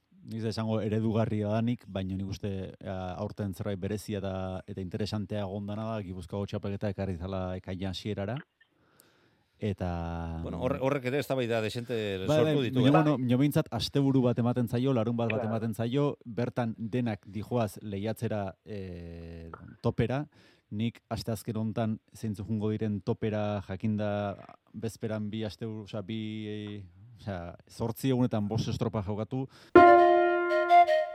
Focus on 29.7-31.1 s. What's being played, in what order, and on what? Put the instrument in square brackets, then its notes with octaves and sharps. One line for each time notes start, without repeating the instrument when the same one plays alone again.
[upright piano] F4 [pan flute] D#5
[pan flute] D5
D#5
D#5
F5
D#5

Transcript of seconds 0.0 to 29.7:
Nik esango eredugarria danik, baina nik uste eh, aurten zerbait berezia eta eta interesantea gondana da, Gipuzkoako txapelketa ekarri zala ekaian hasierara. Eta... Bueno, horre, horrek ere eztabaida desente Bai, sortu bai, ditu. baina, eh? bueno, nio behintzat asteburu bat ematen zaio, larun bat bat ematen zaio, bertan denak dijoaz lehiatzera e, topera, nik asteazken hontan zeintzu jungo diren topera jakinda bezperan bi asteburu, osea, bi, e, osea, zortzi egunetan bost estropa jokatu,